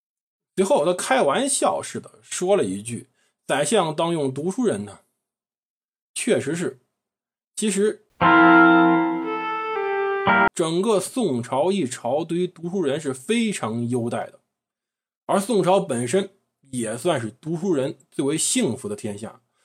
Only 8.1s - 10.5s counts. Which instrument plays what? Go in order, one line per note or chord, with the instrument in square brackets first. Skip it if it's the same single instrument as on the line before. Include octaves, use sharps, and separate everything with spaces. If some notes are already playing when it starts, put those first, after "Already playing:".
[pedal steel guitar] F3 C4 F4 A#4 [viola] E4
[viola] A4
G4
[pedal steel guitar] G3 A#3 E4 A#4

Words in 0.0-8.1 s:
最后他开玩笑似的说了一句：“宰相当用读书人呢。”确实是，其实。